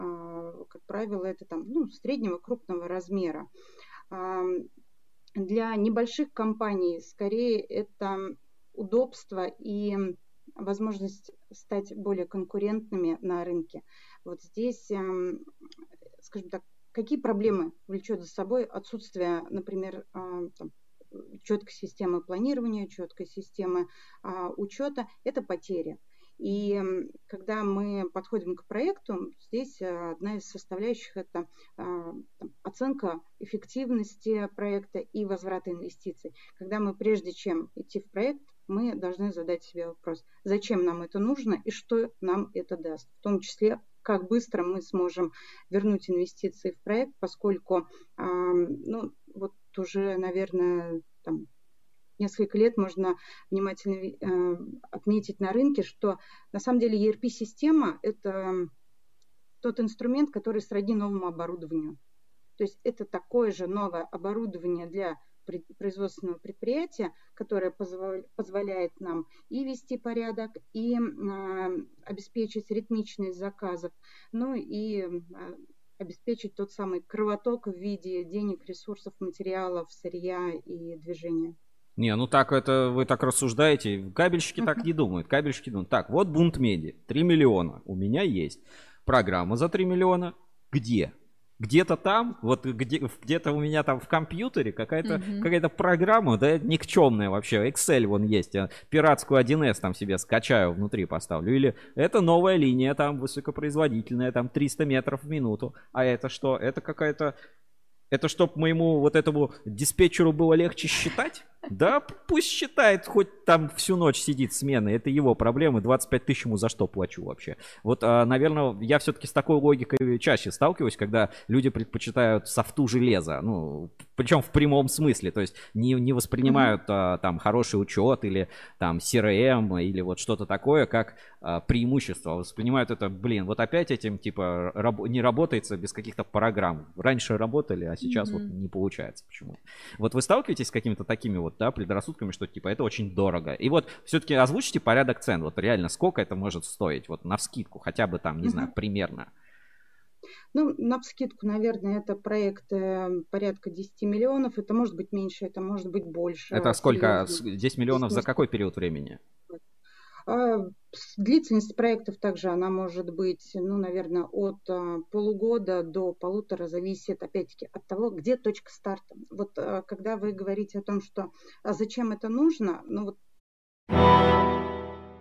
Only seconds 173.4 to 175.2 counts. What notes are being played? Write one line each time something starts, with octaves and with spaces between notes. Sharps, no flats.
E2 B2 G3 B3 E4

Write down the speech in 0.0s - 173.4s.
А, как правило, это там ну, среднего крупного размера. А, для небольших компаний скорее это удобство и возможность стать более конкурентными на рынке. Вот здесь, эм, скажем так, какие проблемы влечет за собой отсутствие, например, э, там, четкой системы планирования, четкой системы а, учета, это потери. И когда мы подходим к проекту, здесь э, одна из составляющих– это а, оценка эффективности проекта и возврата инвестиций. Когда мы, прежде чем идти в проект, мы должны задать себе вопрос, зачем нам это нужно и что нам это даст, в том числе как быстро мы сможем вернуть инвестиции в проект, поскольку ну, вот уже, наверное, там, несколько лет можно внимательно э, отметить на рынке, что на самом деле ERP-система– это тот инструмент, который сродни новому оборудованию. То есть это такое же новое оборудование для производственного предприятия, которое позволяет нам и вести порядок, и э, обеспечить ритмичность заказов, ну и э, обеспечить тот самый кровоток в виде денег, ресурсов, материалов, сырья и движения. Не, ну так это вы так рассуждаете. Кабельщики так не думают. Кабельщики думают, так, вот бунт меди, 3 миллиона у меня есть. Программа за 3 миллиона. Где? Где-то там, вот где, где-то у меня там в компьютере какая-то mm-hmm. какая-то программа, да, никчемная вообще, Excel вон есть, я пиратскую 1С там себе скачаю, внутри поставлю, или это новая линия там высокопроизводительная, там 300 метров в минуту, а это что, это какая-то, это чтоб моему вот этому диспетчеру было легче считать? Да, пусть считает, хоть там всю ночь сидит смена, это его проблемы, 25 тысяч ему за что плачу вообще. Вот, а, наверное, я все-таки с такой логикой чаще сталкиваюсь, когда люди предпочитают софту железа, ну, причем в прямом смысле, то есть не, не воспринимают mm-hmm. там хороший учет или там CRM или вот что-то такое как а, преимущество, воспринимают это, блин, вот опять этим типа раб, не работается без каких-то программ. Раньше работали, а сейчас mm-hmm. вот не получается почему-то. Вот вы сталкиваетесь с какими-то такими вот, да, предрассудками, что типа это очень дорого. И вот все-таки озвучите порядок цен. Вот реально сколько это может стоить? Вот на вскидку, хотя бы там, не знаю, примерно. Ну, на вскидку, наверное, это проект э, порядка 10 миллионов. Это может быть меньше, это может быть больше. Это сколько? 10 миллионов за какой период времени? А, длительность проектов также она может быть, ну, наверное, от а, полугода до полутора, зависит, опять-таки, от того, где точка старта. Вот а, когда вы говорите о том, что а зачем это нужно, ну, вот